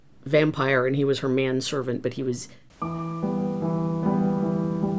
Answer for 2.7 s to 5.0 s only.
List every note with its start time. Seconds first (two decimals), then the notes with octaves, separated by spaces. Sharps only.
2.82 E3 D6
3.23 G3 B3
3.62 E3
4.03 G3 B3
4.42 E3
4.83 G3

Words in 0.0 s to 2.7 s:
vampire, and he was her manservant, but he was